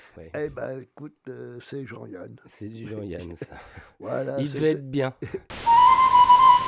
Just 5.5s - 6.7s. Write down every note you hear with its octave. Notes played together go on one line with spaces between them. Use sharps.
A#5
B5
C6
C6
B5
B5
C6
B5